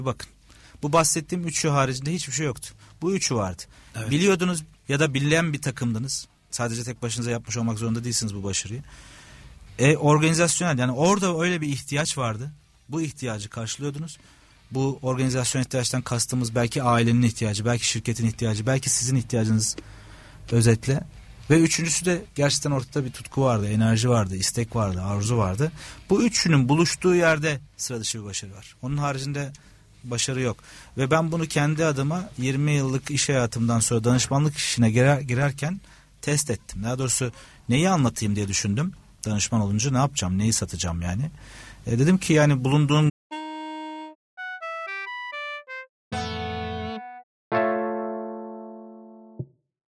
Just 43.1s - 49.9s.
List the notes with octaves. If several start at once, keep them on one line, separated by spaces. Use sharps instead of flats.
D#4
F#5
E5
G4
B5
D5
C5
F2 A2 E3 A3 B3
A3 F4 A4 C#5 E5 A5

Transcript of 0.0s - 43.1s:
bakın. Bu bahsettiğim üçü haricinde hiçbir şey yoktu. Bu üçü vardı. Evet. Biliyordunuz ya da bilen bir takımdınız. Sadece tek başınıza yapmış olmak zorunda değilsiniz bu başarıyı. E, organizasyonel yani orada öyle bir ihtiyaç vardı. Bu ihtiyacı karşılıyordunuz. Bu organizasyon ihtiyaçtan kastımız belki ailenin ihtiyacı, belki şirketin ihtiyacı, belki sizin ihtiyacınız özetle. Ve üçüncüsü de gerçekten ortada bir tutku vardı, enerji vardı, istek vardı, arzu vardı. Bu üçünün buluştuğu yerde sıra dışı bir başarı var. Onun haricinde başarı yok. Ve ben bunu kendi adıma 20 yıllık iş hayatımdan sonra danışmanlık işine girer, girerken test ettim. Daha doğrusu neyi anlatayım diye düşündüm. Danışman olunca ne yapacağım, neyi satacağım yani. E dedim ki yani bulunduğun